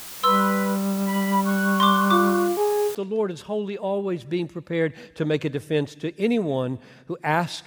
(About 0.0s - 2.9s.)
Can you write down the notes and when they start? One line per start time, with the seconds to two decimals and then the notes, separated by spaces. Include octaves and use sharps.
0.23 G3 B4 C6 E6
1.04 B5
1.46 C#6 F#6
1.80 C6 D6
2.10 F4 D6
2.57 G#4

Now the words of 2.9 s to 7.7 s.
the Lord as holy always being prepared to make a defense to anyone who asks